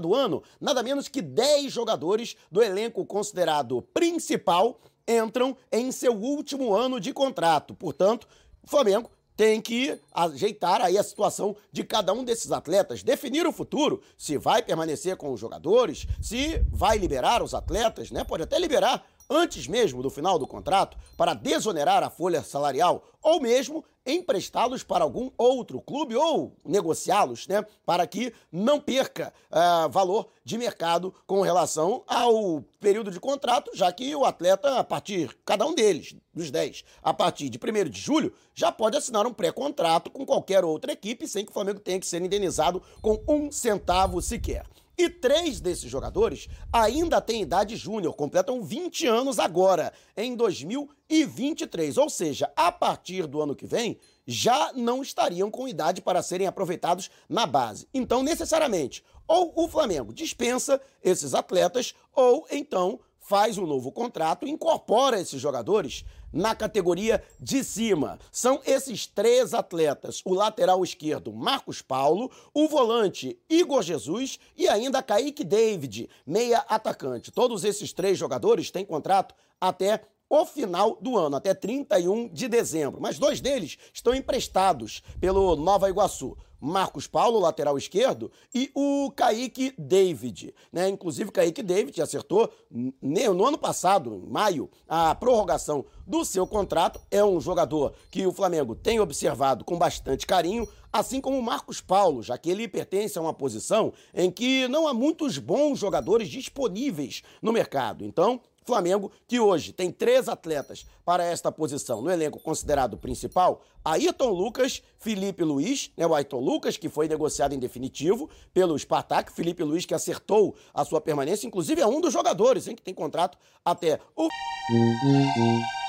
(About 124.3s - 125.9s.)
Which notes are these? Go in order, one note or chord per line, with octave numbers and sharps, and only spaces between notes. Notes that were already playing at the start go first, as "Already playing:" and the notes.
Already playing: G5 A#5
A#2
C#3 F5 A5
A#2 G5 A#5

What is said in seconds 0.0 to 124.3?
do ano, nada menos que 10 jogadores do elenco considerado principal entram em seu último ano de contrato. Portanto, o Flamengo tem que ajeitar aí a situação de cada um desses atletas, definir o futuro, se vai permanecer com os jogadores, se vai liberar os atletas, né? Pode até liberar antes mesmo do final do contrato para desonerar a folha salarial ou mesmo emprestá-los para algum outro clube ou negociá-los, né, para que não perca uh, valor de mercado com relação ao período de contrato, já que o atleta, a partir, cada um deles, dos 10, a partir de 1 de julho, já pode assinar um pré-contrato com qualquer outra equipe sem que o Flamengo tenha que ser indenizado com um centavo sequer. E três desses jogadores ainda têm idade júnior, completam 20 anos agora, em 2023. Ou seja, a partir do ano que vem, já não estariam com idade para serem aproveitados na base. Então, necessariamente, ou o Flamengo dispensa esses atletas, ou então faz um novo contrato e incorpora esses jogadores na categoria de cima. São esses três atletas: o lateral esquerdo Marcos Paulo, o volante Igor Jesus e ainda Kaique David, meia atacante. Todos esses três jogadores têm contrato até o final do ano, até 31 de dezembro. Mas dois deles estão emprestados pelo Nova Iguaçu. Marcos Paulo, lateral esquerdo, e o Kaique David. Né? Inclusive, o Kaique David acertou no ano passado, em maio, a prorrogação do seu contrato. É um jogador que o Flamengo tem observado com bastante carinho, assim como o Marcos Paulo, já que ele pertence a uma posição em que não há muitos bons jogadores disponíveis no mercado. Então, Flamengo, que hoje tem três atletas para esta posição no elenco considerado principal: Ayrton Lucas, Felipe Luiz, né, o Ayrton Lucas, que foi negociado em definitivo pelo Spartak, Felipe Luiz, que acertou a sua permanência, inclusive é um dos jogadores hein, que tem contrato até o